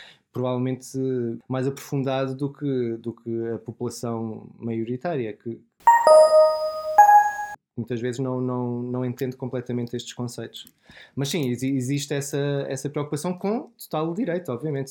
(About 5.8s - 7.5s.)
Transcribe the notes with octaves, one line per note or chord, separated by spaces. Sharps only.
A#5
D#5
G#5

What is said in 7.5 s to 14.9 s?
muitas vezes não, não, não entende completamente estes conceitos. Mas sim, existe essa, essa preocupação com total direito, obviamente.